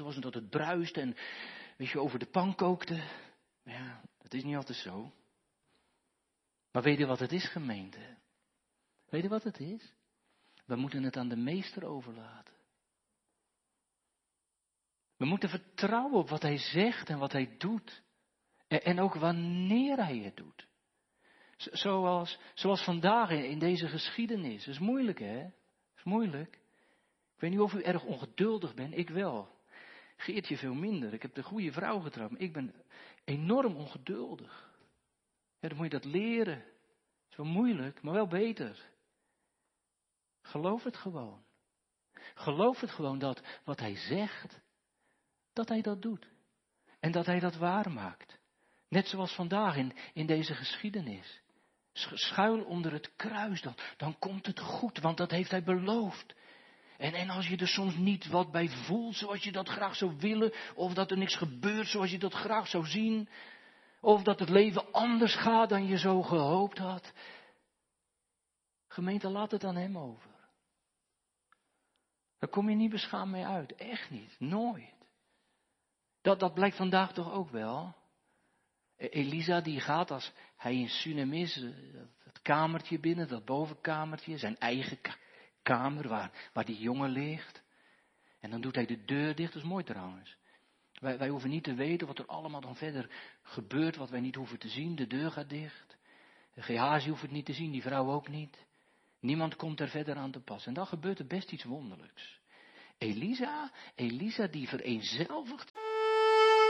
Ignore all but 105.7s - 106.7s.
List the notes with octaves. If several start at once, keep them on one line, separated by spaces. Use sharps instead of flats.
A4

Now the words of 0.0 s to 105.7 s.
was. En dat het bruiste en weet je, over de pan kookte. Maar ja, dat is niet altijd zo. Maar weet je wat het is, gemeente? Weet je wat het is? We moeten het aan de meester overlaten. We moeten vertrouwen op wat hij zegt en wat hij doet. En, ook wanneer hij het doet. Zoals, zoals vandaag in, deze geschiedenis. Dat is moeilijk, hè? Dat is moeilijk. Ik weet niet of u erg ongeduldig bent, ik wel. Geertje veel minder. Ik heb de goede vrouw getrouwd, maar ik ben enorm ongeduldig. Dan moet je dat leren. Het is wel moeilijk, maar wel beter. Geloof het gewoon. Geloof het gewoon dat wat hij zegt, dat hij dat doet. En dat hij dat waarmaakt. Net zoals vandaag in, in deze geschiedenis. Schuil onder het kruis dan, dan komt het goed, want dat heeft hij beloofd. En, en als je er soms niet wat bij voelt zoals je dat graag zou willen, of dat er niks gebeurt zoals je dat graag zou zien, of dat het leven anders gaat dan je zo gehoopt had. Gemeente, laat het aan hem over. Daar kom je niet beschaamd mee uit. Echt niet. Nooit. Dat, dat blijkt vandaag toch ook wel. E, Elisa die gaat als hij in Sunem is, het kamertje binnen, dat bovenkamertje, zijn eigen kamer waar, waar die jongen ligt. En dan doet hij de deur dicht, dat is mooi trouwens. Wij, wij hoeven niet te weten wat er allemaal dan verder gebeurt, wat wij niet hoeven te zien. De deur gaat dicht. Gehazi hoeft het niet te zien, die vrouw ook niet. Niemand komt er verder aan te pas. En dan gebeurt er best iets wonderlijks. Elisa, Elisa die vereenzelvigt